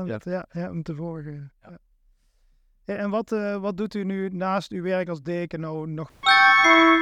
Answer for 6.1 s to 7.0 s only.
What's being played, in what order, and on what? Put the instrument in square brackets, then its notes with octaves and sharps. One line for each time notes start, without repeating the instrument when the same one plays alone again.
[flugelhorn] G5 [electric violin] C#6 [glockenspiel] E6 G6 A6
[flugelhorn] E4 [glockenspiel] C7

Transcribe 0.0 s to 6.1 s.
Met, ja, ja, om te volgen. Ja. Ja, en wat, uh, wat doet u nu naast uw werk als deken nou nog